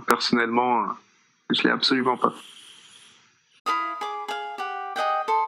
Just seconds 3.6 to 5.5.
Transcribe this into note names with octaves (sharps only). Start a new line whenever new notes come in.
E4 A4 F5 D#6
G#4 D6
G#4 F5
G4 F#5
G#4 D#5 F#5 G5
A4 C6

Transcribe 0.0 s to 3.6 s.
Personnellement, je l'ai absolument pas.